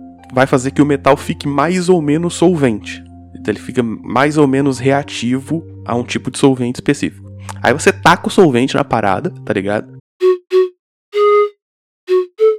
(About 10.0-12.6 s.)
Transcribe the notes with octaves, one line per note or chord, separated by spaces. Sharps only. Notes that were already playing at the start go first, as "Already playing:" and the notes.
F#4
F#4
G#4
F#4
A4